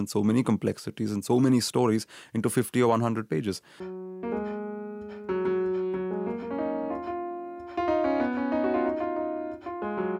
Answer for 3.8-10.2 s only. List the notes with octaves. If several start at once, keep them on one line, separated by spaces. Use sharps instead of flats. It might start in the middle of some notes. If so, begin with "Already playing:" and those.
Already playing: F#3
A#3
G#3
F#3
F#3
F#3
G#3
A#3
A#3
C#4
D#4
F4
F4
F4
D#4
C#4
B3
C#4
D#4
F#4
F4
D#4
F4
D#4
F4
G#3
F#3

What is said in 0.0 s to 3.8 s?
and so many complexities and so many stories into 50 or 100 pages?